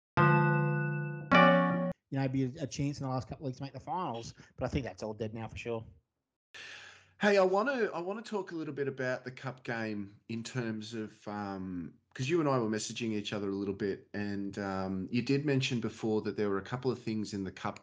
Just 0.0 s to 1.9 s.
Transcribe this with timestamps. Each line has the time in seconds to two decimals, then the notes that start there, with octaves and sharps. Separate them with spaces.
0.17 D3 F3 F#6 E7
1.32 F3 C#4 F#4 C#5 D5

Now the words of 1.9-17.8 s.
you know be a, a chance in the last couple of weeks to make the finals. But I think that's all dead now for sure. Hey, I want to I want to talk a little bit about the cup game in terms of because you and I were messaging each other a little bit, and um, you did mention before that there were a couple of things in the cup